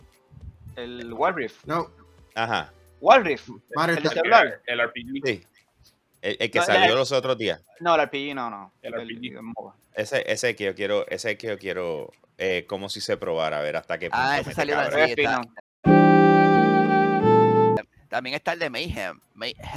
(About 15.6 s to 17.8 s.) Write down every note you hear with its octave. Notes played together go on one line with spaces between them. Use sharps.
E3 G3 D4 F4 G4 C5
E3 A3 E4 A#4
G4
A#2 G3 C4 F4 A4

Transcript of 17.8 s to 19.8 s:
También está el de Mayhem.